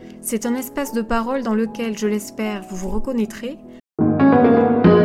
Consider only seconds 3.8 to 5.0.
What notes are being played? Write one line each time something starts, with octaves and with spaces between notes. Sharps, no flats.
G#2 D#3
C#4
B3
A#3
B3
G#3